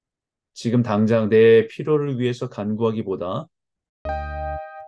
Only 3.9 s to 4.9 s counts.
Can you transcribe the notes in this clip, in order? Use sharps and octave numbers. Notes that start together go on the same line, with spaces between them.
D2 D#5 G5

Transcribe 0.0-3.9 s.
지금 당장 내 필요를 위해서 간구하기보다